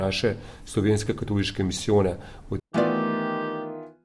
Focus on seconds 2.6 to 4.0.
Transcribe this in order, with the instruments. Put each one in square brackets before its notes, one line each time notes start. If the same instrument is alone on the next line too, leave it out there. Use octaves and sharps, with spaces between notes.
[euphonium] D#3 [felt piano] E3 B3 F4 [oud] A3 D5 [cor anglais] G4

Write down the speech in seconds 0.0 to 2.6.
naše slovenske katoliške misijone v